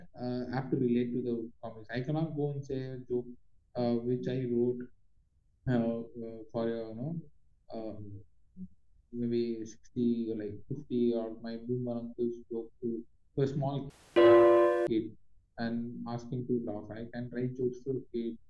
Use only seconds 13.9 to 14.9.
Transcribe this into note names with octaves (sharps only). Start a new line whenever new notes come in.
F4 B4 D5